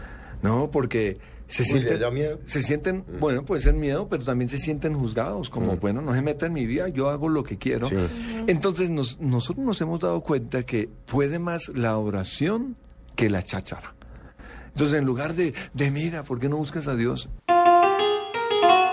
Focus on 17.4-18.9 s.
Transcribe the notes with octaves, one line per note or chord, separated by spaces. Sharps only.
F4
F4
G4
G#4
A#4
G#4
F4
F#4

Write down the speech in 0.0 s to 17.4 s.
¿no? Porque se Uy, ¿le sienten, miedo? se sienten, bueno, puede ser miedo, pero también se sienten juzgados, como, Mm. bueno, no se meta en mi vida, yo hago lo que quiero. Sí. Entonces nos- nosotros nos hemos dado cuenta que puede más la oración que la cháchara. Entonces, en lugar de, de mira, ¿por qué no buscas a Dios?